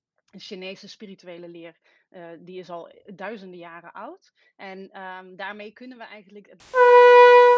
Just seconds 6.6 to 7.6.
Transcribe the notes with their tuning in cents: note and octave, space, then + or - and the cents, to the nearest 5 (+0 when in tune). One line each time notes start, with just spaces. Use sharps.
B4 -15